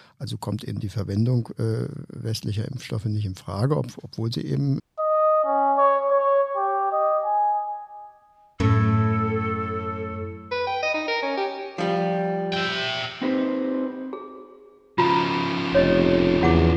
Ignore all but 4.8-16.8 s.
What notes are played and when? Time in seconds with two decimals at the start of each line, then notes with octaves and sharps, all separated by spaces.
4.99 D#5
5.45 C#4
5.78 C#5
6.11 C#5
6.56 G4
6.92 D#5
7.25 G#5
8.60 F#2 A2 A4
10.51 B4
10.67 G5
10.83 D#5
10.94 D#4
11.08 A#4
11.22 C#4
11.37 G4
11.78 F3 G3
12.54 E5 G5
13.22 C4 D#4 G4 B4 C5
14.13 G#4
14.98 C#3 F3 F4 A#5
15.75 F1 C#5 D#5
16.41 E2 E4 F#5 D6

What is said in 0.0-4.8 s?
Also kommt eben die Verwendung äh, westlicher Impfstoffe nicht in Frage, ob, obwohl sie eben